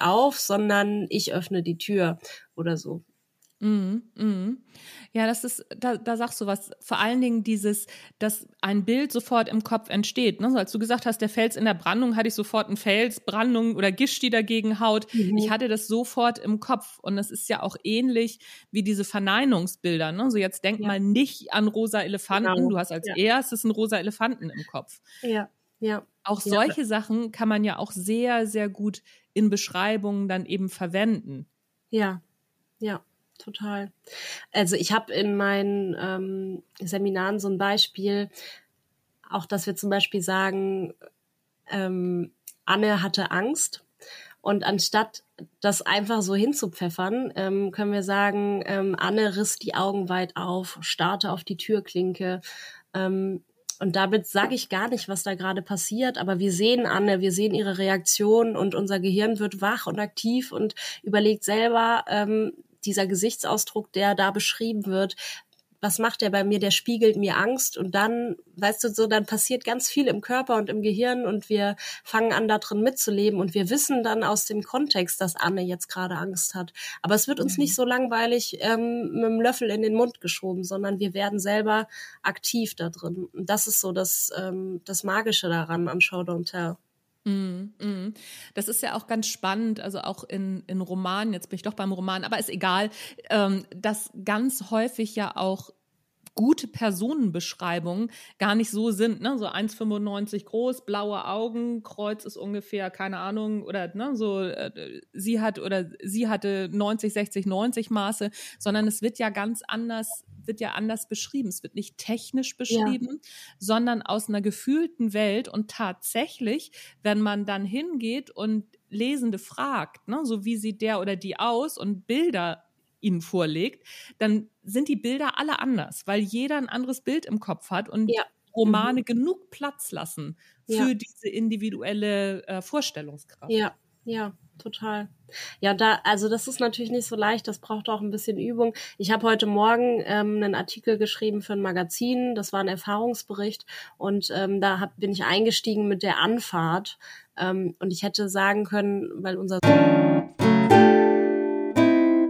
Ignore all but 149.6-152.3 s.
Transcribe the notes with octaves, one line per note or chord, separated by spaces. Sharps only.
D#3 F3 G#3 A3 C#4 D4
C#3 F#3 A3
A3 D4 F4 G4 A4
C4 D#4 E4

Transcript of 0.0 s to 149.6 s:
auf, sondern ich öffne die Tür oder so. Mhm, mhm. Ja, das ist, da, da sagst du was. Vor allen Dingen dieses, dass ein Bild sofort im Kopf entsteht. Ne? So, als du gesagt hast, der Fels in der Brandung, hatte ich sofort einen Fels, Brandung oder Gischt, die dagegen haut. Mhm. Ich hatte das sofort im Kopf. Und das ist ja auch ähnlich wie diese Verneinungsbilder. Ne? So, jetzt denk ja. mal nicht an rosa Elefanten. Genau. Du hast als ja. erstes einen rosa Elefanten im Kopf. Ja, ja. Auch solche ja. Sachen kann man ja auch sehr, sehr gut in Beschreibungen dann eben verwenden. Ja, ja total. Also ich habe in meinen ähm, Seminaren so ein Beispiel, auch dass wir zum Beispiel sagen, ähm, Anne hatte Angst und anstatt das einfach so hinzupfeffern, ähm, können wir sagen, ähm, Anne riss die Augen weit auf, starrte auf die Türklinke. Ähm, und damit sage ich gar nicht, was da gerade passiert, aber wir sehen Anne, wir sehen ihre Reaktion und unser Gehirn wird wach und aktiv und überlegt selber, ähm, dieser Gesichtsausdruck, der da beschrieben wird, was macht der bei mir? Der spiegelt mir Angst und dann, weißt du, so, dann passiert ganz viel im Körper und im Gehirn und wir fangen an, da drin mitzuleben und wir wissen dann aus dem Kontext, dass Anne jetzt gerade Angst hat. Aber es wird uns mhm. nicht so langweilig ähm, mit dem Löffel in den Mund geschoben, sondern wir werden selber aktiv da drin. Und das ist so das, ähm, das Magische daran am Show Don't Tell. Mm, mm. Das ist ja auch ganz spannend, also auch in, in Romanen, jetzt bin ich doch beim Roman, aber ist egal, ähm, dass ganz häufig ja auch gute Personenbeschreibungen gar nicht so sind, ne? So 1,95 groß, blaue Augen, Kreuz ist ungefähr, keine Ahnung, oder ne, so äh, sie hat oder sie hatte 90, 60, 90 Maße, sondern es wird ja ganz anders, wird ja anders beschrieben. Es wird nicht technisch beschrieben, ja. sondern aus einer gefühlten Welt. Und tatsächlich, wenn man dann hingeht und Lesende fragt, ne, so wie sieht der oder die aus und Bilder ihnen vorlegt, dann sind die Bilder alle anders, weil jeder ein anderes Bild im Kopf hat und ja. Romane mhm. genug Platz lassen für ja. diese individuelle äh, Vorstellungskraft. Ja, ja, total. Ja, da, also das ist natürlich nicht so leicht, das braucht auch ein bisschen Übung. Ich habe heute Morgen ähm, einen Artikel geschrieben für ein Magazin, das war ein Erfahrungsbericht und ähm, da hab, bin ich eingestiegen mit der Anfahrt ähm, und ich hätte sagen können, weil unser